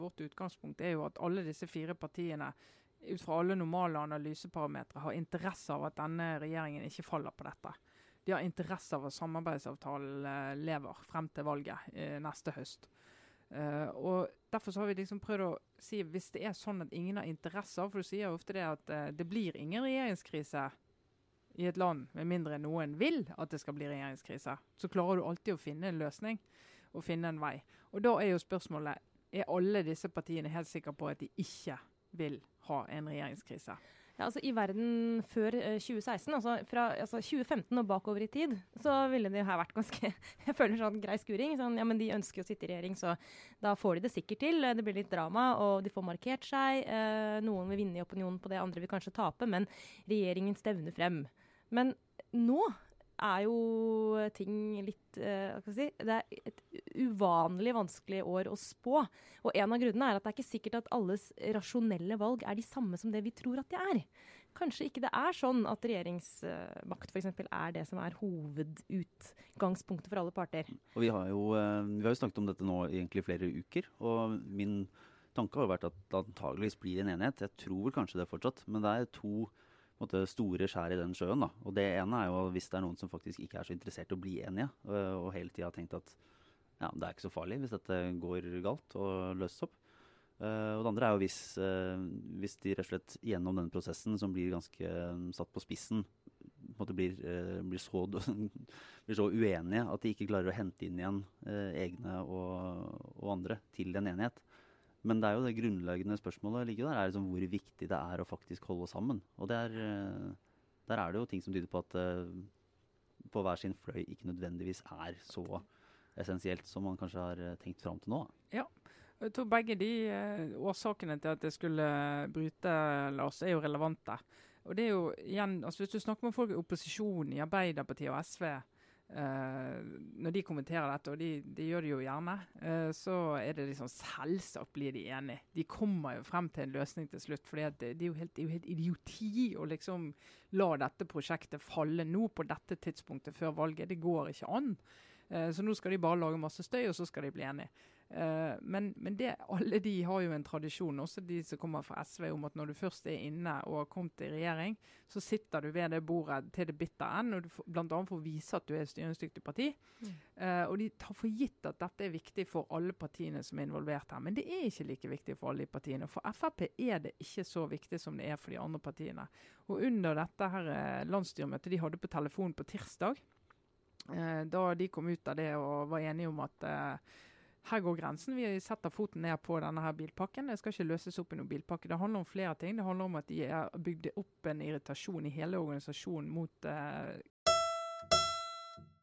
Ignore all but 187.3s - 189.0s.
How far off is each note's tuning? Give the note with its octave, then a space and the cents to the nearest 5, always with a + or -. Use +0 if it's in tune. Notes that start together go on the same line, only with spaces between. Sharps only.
E5 +20
E5 +30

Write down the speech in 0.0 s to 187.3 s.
vårt utgangspunkt er jo at alle disse fire partiene ut fra alle normale analyseparametere har interesse av at denne regjeringen ikke faller på dette. De har interesse av at samarbeidsavtalen eh, lever frem til valget neste høst. Og Derfor har vi liksom prøvd å si hvis det er sånn at ingen har interesse av For du sier jo ofte det at det blir ingen regjeringskrise i et land med mindre noen vil at det skal bli regjeringskrise. Så klarer du alltid å finne en løsning og finne en vei. Og Da er jo spørsmålet er alle disse partiene helt sikre på at de ikke vil ha en regjeringskrise? Ja, altså I verden før 2016, eh, altså fra altså 2015 og bakover i tid, så ville det her vært ganske Jeg føler sånn grei skuring. Sånn, ja, men de ønsker å sitte i regjering, så da får de det sikkert til. Det blir litt drama, og de får markert seg. Eh, noen vil vinne i opinionen på det, andre vil kanskje tape, men regjeringen stevner frem. Men nå er jo ting litt uh, hva skal jeg si, Det er et uvanlig vanskelig år å spå. Og en av grunnene er at det er ikke sikkert at alles rasjonelle valg er de samme som det vi tror at de er. Kanskje ikke det er sånn at regjeringsmakt f.eks. er det som er hovedutgangspunktet for alle parter. Og vi har, jo, uh, vi har jo snakket om dette nå egentlig flere uker. og min tanke har vært at det antageligvis blir en enighet. Jeg tror vel kanskje det fortsatt. Men det er to måte, store skjær i den sjøen. Da. Og det ene er jo hvis det er noen som faktisk ikke er så interessert i å bli enige, og, og hele tida har tenkt at ja, det er ikke så farlig hvis dette går galt og løses opp. Uh, og det andre er jo hvis, uh, hvis, de rett og slett gjennom denne prosessen, som blir ganske satt på spissen, blir, blir, så, blir, så, uenige at de ikke klarer å hente inn igjen egne og, og, andre til en enighet. Men det er jo det grunnleggende spørsmålet ligger der, er liksom hvor viktig det er å faktisk holde sammen. Og der, eh, der er det jo ting som tyder på at uh, på hver sin fløy ikke nødvendigvis er så essensielt som man kanskje har eh, tenkt fram til nå. Ja, jeg tror begge de årsakene til at det skulle bryte, Lars, er jo relevante. Og det er jo igjen, altså Hvis du snakker med folk i opposisjon i Arbeiderpartiet og SV, når de kommenterer dette, og de, de gjør det jo gjerne, uh, så er det liksom selvsagt blir de enige. De kommer jo frem til en løsning til slutt. for det, det, er jo helt, helt idioti å liksom la dette prosjektet falle nå på dette tidspunktet før valget. Det går ikke an. Uh, så nå skal de bare lage masse støy, og så skal de bli enige. Uh, men, men det, alle de har jo en tradisjon, også de som kommer fra SV, om at når du først er inne og har kommet i regjering, så sitter du ved det bordet til det bitter end, og du bl.a. får vise at du er et styringsdyktig parti. Mm. Uh, og de tar for gitt at dette er viktig for alle partiene som er involvert her. Men det er ikke like viktig for alle de partiene. For Frp er det ikke så viktig som det er for de andre partiene. Og under dette her eh, landsstyremøtet de hadde på telefon på tirsdag, da de kom ut av det og var enige om at her går grensen. Vi setter foten ned på denne her bilpakken. Det skal ikke løses opp i noen bilpakke. Det handler om flere ting. Det handler om at de har bygd opp en irritasjon i hele organisasjonen mot eh,